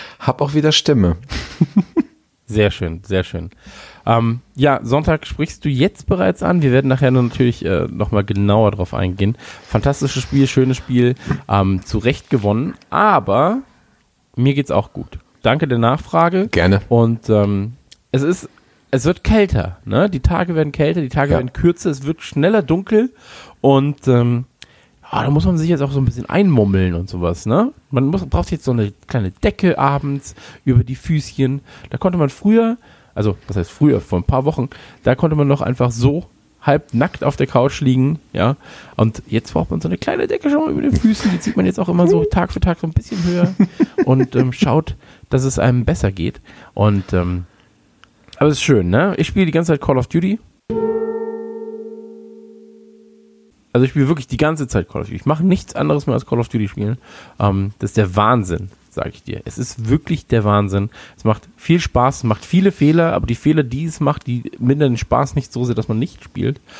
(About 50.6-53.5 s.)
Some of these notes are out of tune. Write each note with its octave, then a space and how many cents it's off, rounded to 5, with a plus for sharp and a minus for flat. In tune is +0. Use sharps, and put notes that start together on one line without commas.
A3 +0 G4 +0 A#4 -40